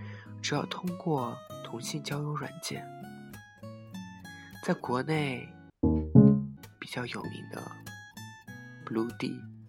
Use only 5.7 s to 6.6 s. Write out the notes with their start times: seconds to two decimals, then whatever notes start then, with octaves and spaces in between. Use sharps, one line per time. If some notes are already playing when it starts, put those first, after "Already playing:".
5.83 D#2
6.15 C#3 G#3